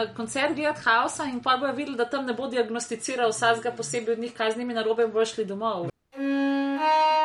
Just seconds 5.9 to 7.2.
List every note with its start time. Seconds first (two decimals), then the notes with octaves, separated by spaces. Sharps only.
6.15 C#4
6.79 D#4